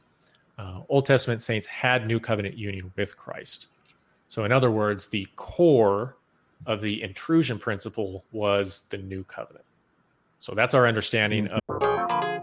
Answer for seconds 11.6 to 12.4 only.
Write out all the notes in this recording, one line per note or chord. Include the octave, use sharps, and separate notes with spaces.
G1 C2 D3
B1 F3 G#4 C#5 G5
F#3 A3 C4 F4
D3 F3 A#3 B4
G#4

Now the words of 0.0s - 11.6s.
Uh, Old Testament saints had new covenant union with Christ. So, in other words, the core of the intrusion principle was the new covenant. So that's our understanding mm-hmm.